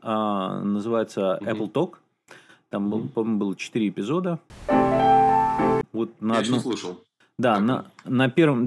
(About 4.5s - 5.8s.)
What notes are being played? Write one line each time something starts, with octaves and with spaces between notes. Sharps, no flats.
C3 E3 A3 C4 A4 D5
E5
G5
A5
C3 E3 A3 C4 A4